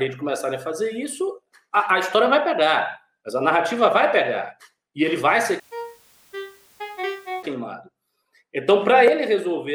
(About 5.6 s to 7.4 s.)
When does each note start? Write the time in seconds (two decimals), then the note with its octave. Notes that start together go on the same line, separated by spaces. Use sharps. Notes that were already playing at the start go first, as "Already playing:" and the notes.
5.72 A#4
6.34 G4
6.80 G#4
6.98 F#4
7.04 G4
7.27 F#4